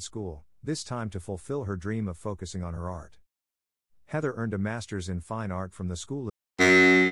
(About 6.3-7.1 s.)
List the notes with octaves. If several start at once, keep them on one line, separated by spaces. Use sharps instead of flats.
F#2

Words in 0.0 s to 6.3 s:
school, this time to fulfill her dream of focusing on her art. Heather earned a master's in fine art from the School